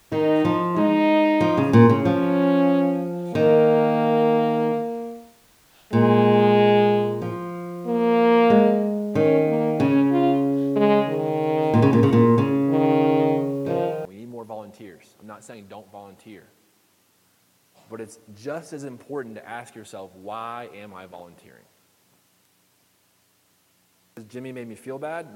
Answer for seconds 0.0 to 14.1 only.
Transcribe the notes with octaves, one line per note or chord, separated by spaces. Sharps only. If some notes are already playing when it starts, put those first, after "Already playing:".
D#3 D#4
F3
G#3 D#4
F3
C#3
A#2
C#3
F3 C#4
D#3 A#3
A#2 G#3
F3
A#3
G#3
D#3 C#4
A#3
C#3 C#4
F4
G#3
D#3
A#2
C#3
A#2
C#3
A#2
C#3
D#3
D#3 F3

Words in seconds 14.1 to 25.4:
We need more volunteers. I'm not saying don't volunteer. But it's just as important to ask yourself, why am I volunteering? Has Jimmy made me feel bad?